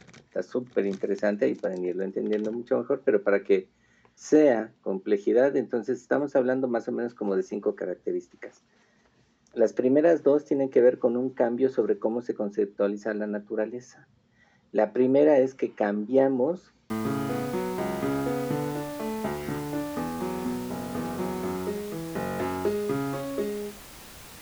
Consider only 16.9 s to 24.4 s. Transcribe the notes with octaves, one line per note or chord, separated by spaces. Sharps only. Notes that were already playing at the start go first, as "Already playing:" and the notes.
Already playing: A2
C#3
B3
F#3
C#2
C#3
B3
D3
D4
A3
D2
D3
D4
E2
F#3
B2
F#1
E2
F#3
F#2
G#3
E3
F#1
F#2
G#3
C#3
C#4
G#3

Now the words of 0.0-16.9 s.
Está súper interesante y para irlo entendiendo mucho mejor, pero para que sea complejidad, entonces estamos hablando más o menos como de cinco características. Las primeras dos tienen que ver con un cambio sobre cómo se conceptualiza la naturaleza. La primera es que cambiamos